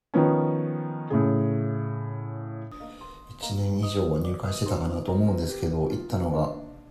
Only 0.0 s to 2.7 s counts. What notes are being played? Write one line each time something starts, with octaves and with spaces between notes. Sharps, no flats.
D#3 F3 B3 C#4
A2 C#3 G#4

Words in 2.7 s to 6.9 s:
1年以上は入会してたかなと思うんですけど行ったのが